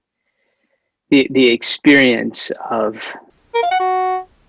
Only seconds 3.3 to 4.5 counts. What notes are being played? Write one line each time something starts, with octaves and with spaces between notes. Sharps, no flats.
A#4
F5
F#5
F#4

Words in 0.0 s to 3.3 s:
the the experience of